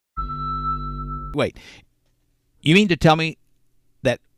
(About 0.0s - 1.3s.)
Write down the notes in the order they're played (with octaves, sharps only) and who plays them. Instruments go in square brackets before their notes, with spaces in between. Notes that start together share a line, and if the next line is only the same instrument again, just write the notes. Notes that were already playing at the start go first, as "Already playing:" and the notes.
[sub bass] G1 [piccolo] E6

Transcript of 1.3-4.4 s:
wait. You mean to tell me that